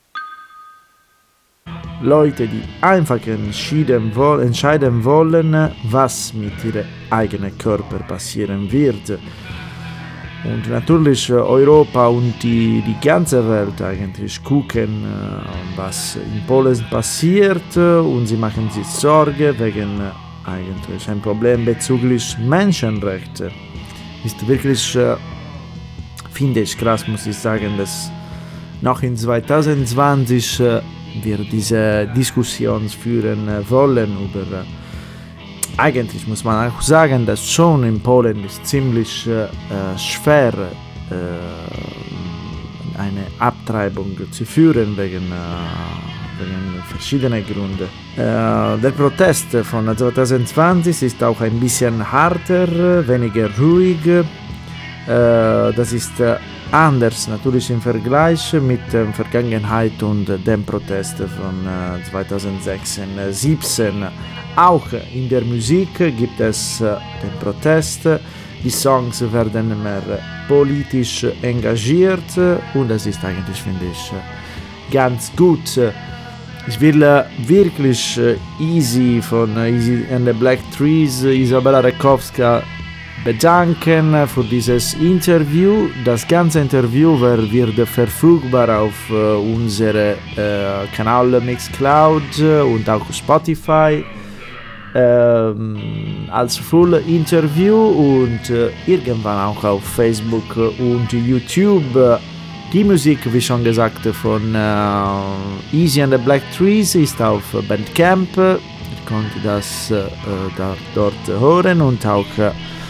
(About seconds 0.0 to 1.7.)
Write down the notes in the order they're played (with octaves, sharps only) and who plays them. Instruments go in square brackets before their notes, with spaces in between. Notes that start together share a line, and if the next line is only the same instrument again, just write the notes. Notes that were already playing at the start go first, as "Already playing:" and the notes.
[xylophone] D#6 G6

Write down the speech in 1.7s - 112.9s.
Leute, die einfach entscheiden, entscheiden wollen, was mit ihrem eigenen Körper passieren wird. Und natürlich Europa und die, die ganze Welt eigentlich gucken, was in Polen passiert und sie machen sich Sorge wegen eigentlich ein Problem bezüglich Menschenrechte ist wirklich, äh, finde ich krass, muss ich sagen, dass noch in 2020 äh, wir diese Diskussion führen äh, wollen über. Äh, eigentlich muss man auch sagen, dass schon in Polen ist ziemlich äh, schwer äh, eine Abtreibung zu führen wegen wegen Gründen. Äh, der Protest von 2020 ist auch ein bisschen harter, weniger ruhig. Äh, das ist anders natürlich im Vergleich mit der Vergangenheit und dem Protest von 2016, 2017. Auch in der Musik gibt es den Protest. Die Songs werden mehr politisch engagiert und das ist eigentlich, finde ich, ganz gut. Ich will äh, wirklich äh, Easy von äh, Easy and the Black Trees, Isabella Rekowska, bedanken für dieses Interview. Das ganze Interview wird verfügbar auf unserem Kanal Mixcloud und auch Spotify ähm, als Full Interview und irgendwann auch auf Facebook und YouTube. Die Musik, wie schon gesagt, von äh, Easy and the Black Trees ist auf Bandcamp. Ihr könnt das äh, da, dort hören und auch äh,